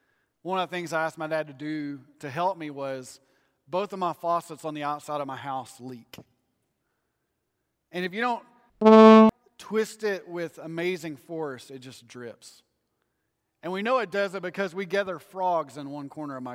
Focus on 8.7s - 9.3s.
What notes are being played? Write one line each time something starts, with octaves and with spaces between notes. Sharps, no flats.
A3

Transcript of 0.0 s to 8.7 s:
one of the things I asked my dad to do to help me was both of my faucets on the outside of my house leak. And if you don't